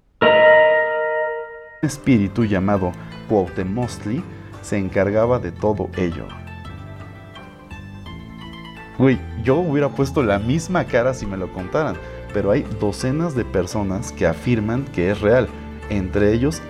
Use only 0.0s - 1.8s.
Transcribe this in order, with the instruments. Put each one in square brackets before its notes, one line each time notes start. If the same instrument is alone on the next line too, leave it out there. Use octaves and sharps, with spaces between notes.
[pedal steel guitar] A#4 D#5 A#5 B5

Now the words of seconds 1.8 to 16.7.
espíritu llamado Cuauhtemostli se encargaba de todo ello. Güey, yo hubiera puesto la misma cara si me lo contaran, pero hay docenas de personas que afirman que es real, entre ellos